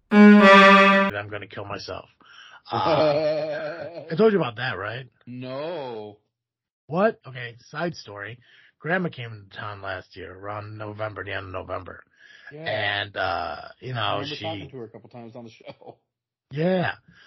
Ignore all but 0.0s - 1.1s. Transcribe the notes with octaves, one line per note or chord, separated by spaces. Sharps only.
G#3
G3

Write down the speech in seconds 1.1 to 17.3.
that I'm going to kill myself. Uh, I told you about that, right? no. What? Okay, side story. Grandma came to town last year around November, the end of November, Yeah. and uh you know she talking to her a couple times on the show. Yeah.